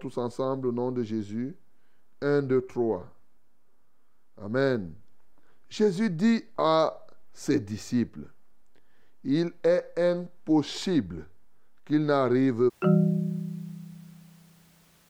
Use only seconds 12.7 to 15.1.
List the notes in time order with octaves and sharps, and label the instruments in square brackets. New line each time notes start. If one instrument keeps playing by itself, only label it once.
[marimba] E3 G3 F#4